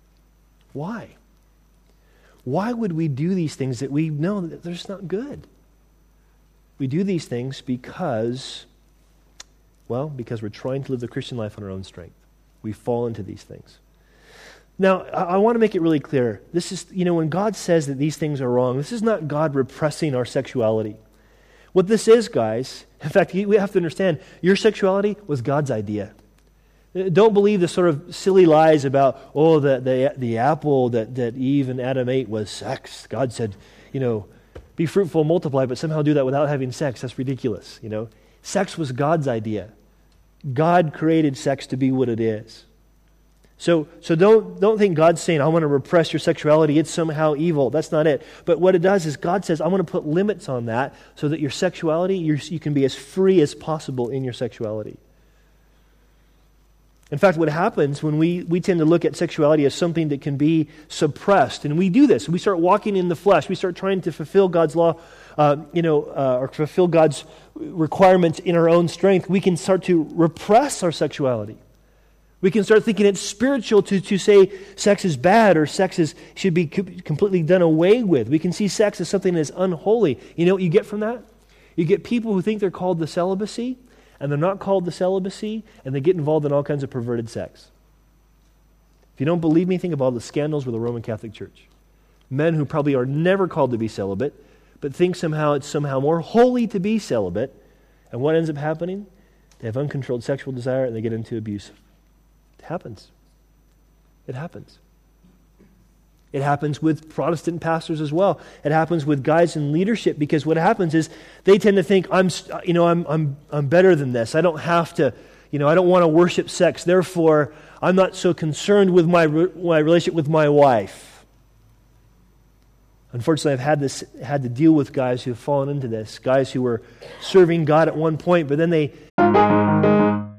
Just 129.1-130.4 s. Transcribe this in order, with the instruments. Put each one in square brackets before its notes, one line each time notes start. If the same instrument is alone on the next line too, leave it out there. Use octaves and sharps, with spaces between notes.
[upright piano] G#2 F4
G#3 G#4
G#2
D#3
G#3
G#2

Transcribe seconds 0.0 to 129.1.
Why? Why would we do these things that we know that they're just not good? We do these things because, well, because we're trying to live the Christian life on our own strength. We fall into these things. Now, I, I want to make it really clear. This is, you know, when God says that these things are wrong, this is not God repressing our sexuality. What this is, guys, in fact, we have to understand your sexuality was God's idea. Don't believe the sort of silly lies about, oh, the, the, the apple that, that Eve and Adam ate was sex. God said, you know, be fruitful, multiply, but somehow do that without having sex. That's ridiculous, you know. Sex was God's idea. God created sex to be what it is. So, so don't, don't think God's saying, I want to repress your sexuality. It's somehow evil. That's not it. But what it does is God says, I want to put limits on that so that your sexuality, you can be as free as possible in your sexuality. In fact, what happens when we, we tend to look at sexuality as something that can be suppressed, and we do this, we start walking in the flesh, we start trying to fulfill God's law, uh, you know, uh, or fulfill God's requirements in our own strength, we can start to repress our sexuality. We can start thinking it's spiritual to, to say sex is bad or sex is, should be completely done away with. We can see sex as something that is unholy. You know what you get from that? You get people who think they're called the celibacy, and they're not called the celibacy, and they get involved in all kinds of perverted sex. If you don't believe me, think of all the scandals with the Roman Catholic Church. Men who probably are never called to be celibate, but think somehow it's somehow more holy to be celibate. And what ends up happening? They have uncontrolled sexual desire and they get into abuse. It happens. It happens. It happens with Protestant pastors as well. It happens with guys in leadership because what happens is they tend to think, I'm, uh, you know, I'm, I'm, I'm better than this. I don't have to, you know, I don't want to worship sex. Therefore, I'm not so concerned with my, my relationship with my wife. Unfortunately, I've had, this, had to deal with guys who have fallen into this, guys who were serving God at one point, but then they,